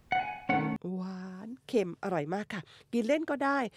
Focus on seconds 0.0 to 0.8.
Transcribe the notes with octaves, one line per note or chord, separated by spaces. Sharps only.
F#5
G#5
D#3 A3 C#4 F#5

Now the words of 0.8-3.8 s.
หวานเค็มอร่อยมากค่ะกินเล่นก็ได้